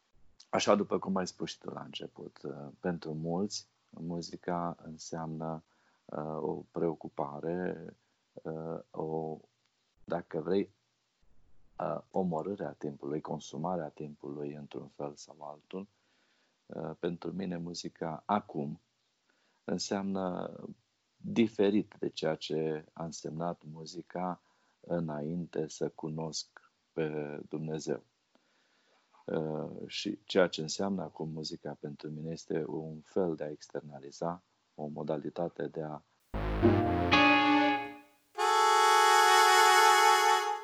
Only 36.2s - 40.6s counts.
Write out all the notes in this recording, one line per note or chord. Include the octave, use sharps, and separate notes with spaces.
G#1
G2 A#2 D#4 F4
F2
D4 G#4 C#5
F#4 G#4 A4